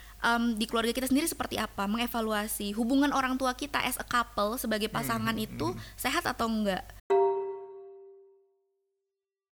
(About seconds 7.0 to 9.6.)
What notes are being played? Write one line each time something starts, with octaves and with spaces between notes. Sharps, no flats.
G4 F5 A#5